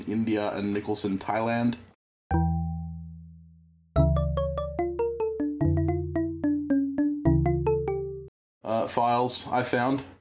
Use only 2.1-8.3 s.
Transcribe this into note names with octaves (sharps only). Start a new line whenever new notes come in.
E2 E3 G5
D2 C#3 E3 E5
D5
C#5
D5
F4
A#4
A4
D4
F2 D3 E4
E4
F4
E4
D4
C#4
D4
D2 C#3 E3 E4
F4
A4
G4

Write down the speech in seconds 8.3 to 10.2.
uh, files. I found.